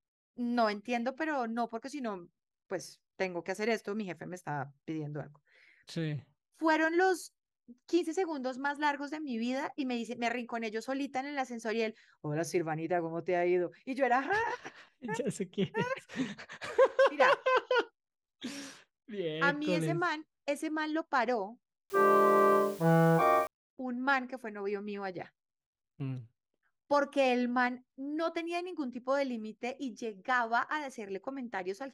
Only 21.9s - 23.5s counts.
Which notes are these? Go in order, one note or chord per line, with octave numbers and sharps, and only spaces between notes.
D3 F3 G#3 G4
E3
F#2 F4 D#5 G5 C#6 D6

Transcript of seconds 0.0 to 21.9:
no entiendo, pero no, porque si no, pues tengo que hacer esto, mi jefe me está pidiendo algo. Sí. Fueron los 15 segundos más largos de mi vida y me dice, me arrinconé yo solita en el ascensor y él, hola Silvanita, ¿cómo te ha ido? Y yo era. Ya sé quién es. mira, a mí ese man, ese man lo paró